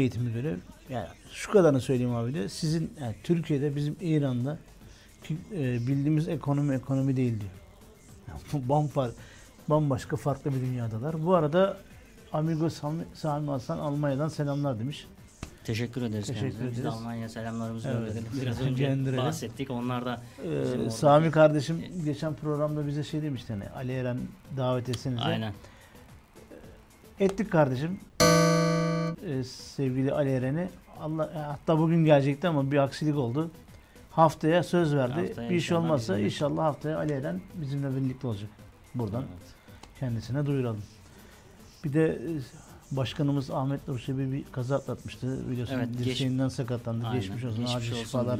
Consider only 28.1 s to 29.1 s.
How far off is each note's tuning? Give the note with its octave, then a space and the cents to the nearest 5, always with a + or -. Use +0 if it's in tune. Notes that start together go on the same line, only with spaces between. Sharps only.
E3 +0 D#4 -40